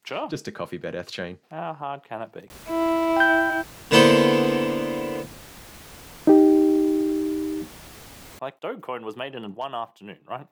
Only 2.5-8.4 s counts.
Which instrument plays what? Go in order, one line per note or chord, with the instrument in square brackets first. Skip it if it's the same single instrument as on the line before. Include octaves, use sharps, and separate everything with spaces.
[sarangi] E4
[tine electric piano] G5 G6
[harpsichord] D3 A#3 B3 E4 A4 C5
[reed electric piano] D#4 G4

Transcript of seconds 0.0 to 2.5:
Sure. Just a coffee bet ETH chain. How hard can it be?